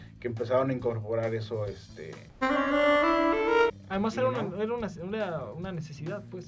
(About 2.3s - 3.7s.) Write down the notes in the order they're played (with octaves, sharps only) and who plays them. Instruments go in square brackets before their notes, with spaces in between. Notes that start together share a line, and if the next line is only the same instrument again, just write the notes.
[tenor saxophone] C4
D4
C#4
D4
E4
A4
A#4